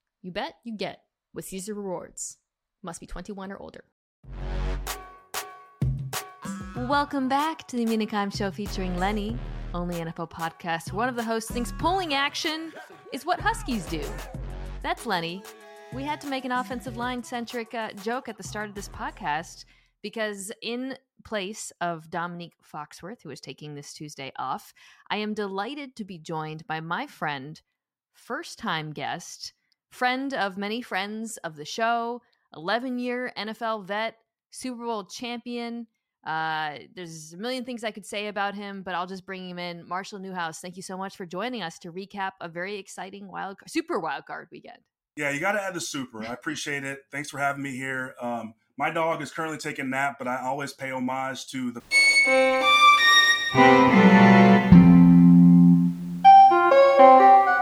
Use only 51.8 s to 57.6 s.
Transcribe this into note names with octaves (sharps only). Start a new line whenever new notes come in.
C#7
C4
D6
A#6
C3 B3 C4 G4 B4
B2 F#3 G3 F4 A4 B4
F3 C4
G5
F4
C#5
C4
G4
F#5